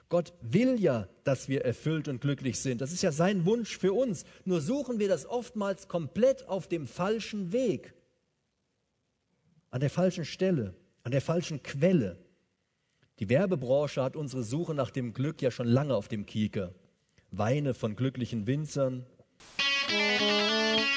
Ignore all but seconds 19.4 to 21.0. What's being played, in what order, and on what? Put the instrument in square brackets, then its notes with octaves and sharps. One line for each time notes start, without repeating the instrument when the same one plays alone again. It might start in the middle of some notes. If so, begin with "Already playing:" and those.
[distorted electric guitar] C#4
[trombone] G#3 [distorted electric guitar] E4
[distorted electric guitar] D4
B3
[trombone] G#3 [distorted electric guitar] C#4
[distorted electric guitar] D4
E4
[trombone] A3 [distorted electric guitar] D4
[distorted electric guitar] C#4